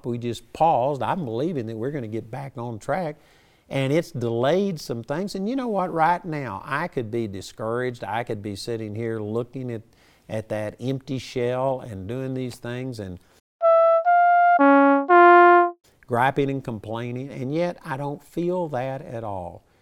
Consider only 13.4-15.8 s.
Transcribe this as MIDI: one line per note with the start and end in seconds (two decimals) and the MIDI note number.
13.63 13.98 76
14.06 14.56 77
14.59 15.03 61
15.10 15.67 65